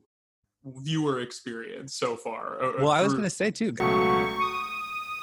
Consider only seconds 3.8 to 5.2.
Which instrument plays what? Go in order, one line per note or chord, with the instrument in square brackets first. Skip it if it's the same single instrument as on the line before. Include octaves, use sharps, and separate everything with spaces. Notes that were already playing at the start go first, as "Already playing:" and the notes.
Already playing: [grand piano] C#2 B2 F#3 A3 [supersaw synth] C#6
[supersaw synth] D#6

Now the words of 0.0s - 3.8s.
viewer experience so far? Uh, Well, I was going to say too.